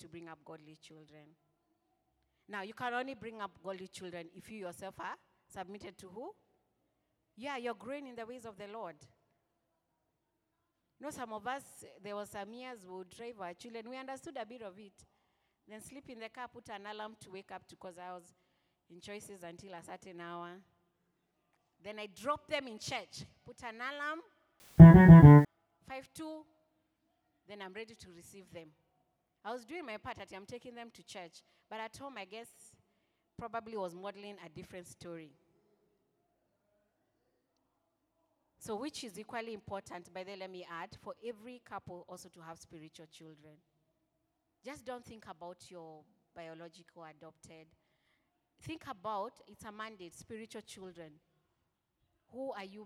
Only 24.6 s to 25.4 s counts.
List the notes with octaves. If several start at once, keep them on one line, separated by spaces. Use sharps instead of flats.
E3
F#3
E3
D3